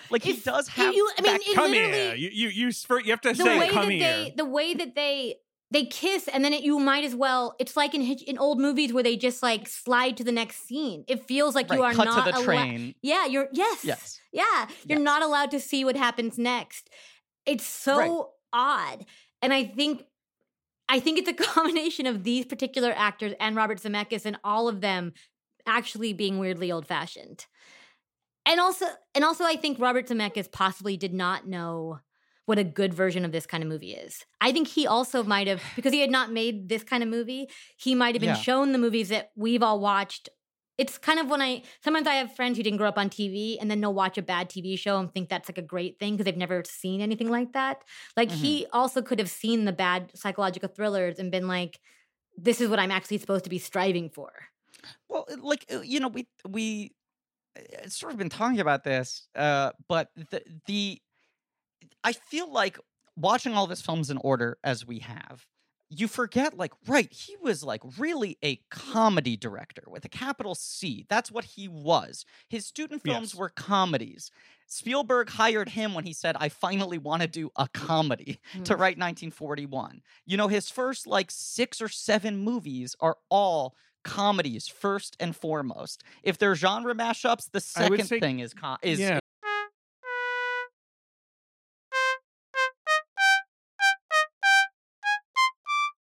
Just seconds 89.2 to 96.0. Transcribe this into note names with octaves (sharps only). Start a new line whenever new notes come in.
G#4
B4
C5
C5
D#5
G5
G5
D#5
G5
G#5
C6
D6